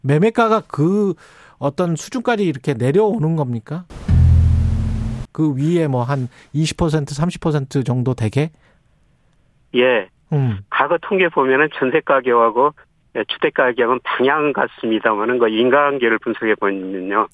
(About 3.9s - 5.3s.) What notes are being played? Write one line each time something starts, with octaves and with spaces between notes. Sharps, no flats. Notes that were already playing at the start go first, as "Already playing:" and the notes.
E1 A2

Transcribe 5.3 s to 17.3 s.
그 위에 뭐 한 20%, 30% 정도 되게? 예. 음. 과거 통계 보면은 전세 가격하고 예, 주택 가격은 방향 같습니다만은 그 인과관계를 분석해 보면요.